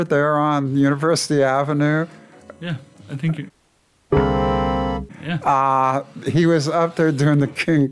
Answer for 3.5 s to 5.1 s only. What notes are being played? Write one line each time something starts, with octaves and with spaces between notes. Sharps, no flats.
C2 D3 A#3 C4 G#4 A4 B5